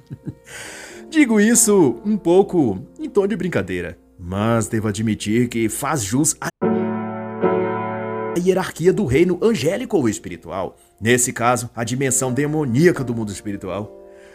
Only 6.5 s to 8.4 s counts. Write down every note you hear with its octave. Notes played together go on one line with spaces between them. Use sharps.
A2 F#3 A3
A2 F#3 A3